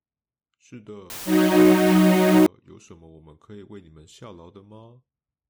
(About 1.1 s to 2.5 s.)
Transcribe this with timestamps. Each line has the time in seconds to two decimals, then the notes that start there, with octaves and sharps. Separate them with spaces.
1.25 F#3 D#4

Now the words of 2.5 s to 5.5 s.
有什么我们可以为你们效劳的吗？